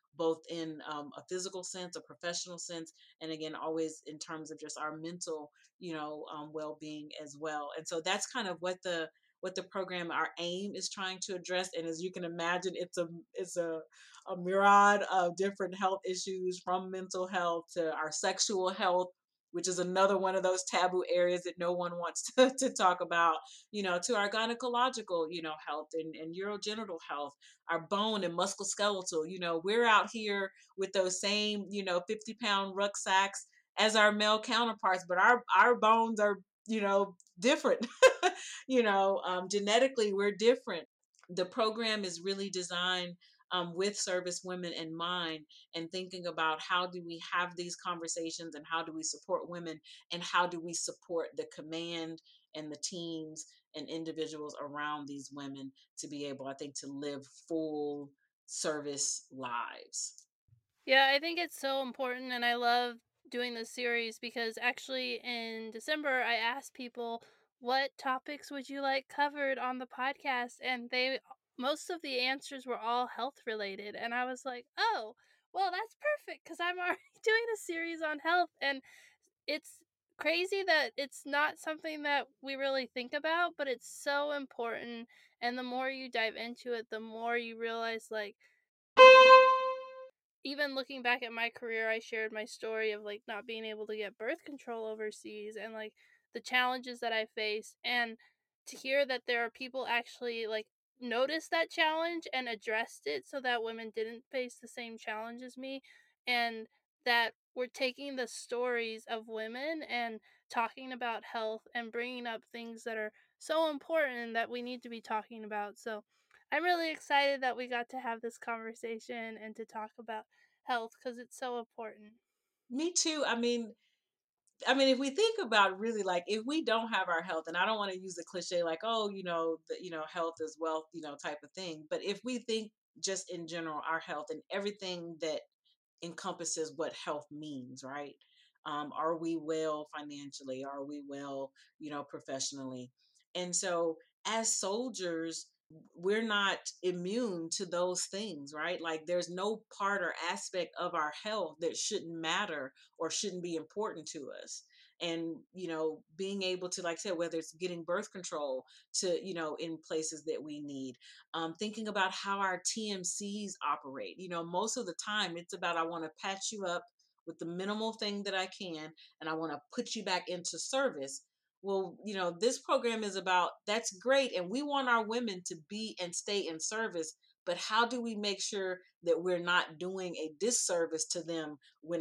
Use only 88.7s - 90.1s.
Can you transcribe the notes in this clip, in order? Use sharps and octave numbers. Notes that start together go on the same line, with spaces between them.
C5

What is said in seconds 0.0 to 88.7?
both in um, a physical sense a professional sense and again always in terms of just our mental you know um, well-being as well. And so that's kind of what the what the program our aim is trying to address and as you can imagine it's a it's a, a myriad of different health issues from mental health to our sexual health which is another one of those taboo areas that no one wants to, to talk about, you know, to our gynecological, you know, health and, and urogenital health, our bone and musculoskeletal, you know, we're out here with those same, you know, 50 pound rucksacks as our male counterparts, but our, our bones are, you know, different. you know, um, genetically, we're different. The program is really designed um, with service women in mind and thinking about how do we have these conversations and how do we support women and how do we support the command and the teams and individuals around these women to be able, I think, to live full service lives. Yeah, I think it's so important, and I love doing this series because actually in December I asked people what topics would you like covered on the podcast? And they most of the answers were all health related and I was like, "Oh, well that's perfect cuz I'm already doing a series on health and it's crazy that it's not something that we really think about, but it's so important and the more you dive into it, the more you realize like